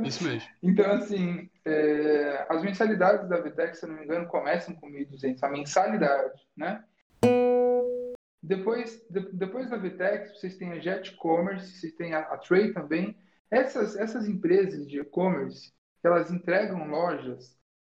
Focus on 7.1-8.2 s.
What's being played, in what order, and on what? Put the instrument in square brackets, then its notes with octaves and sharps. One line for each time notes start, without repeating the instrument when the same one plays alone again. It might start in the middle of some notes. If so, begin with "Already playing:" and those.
[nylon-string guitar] B3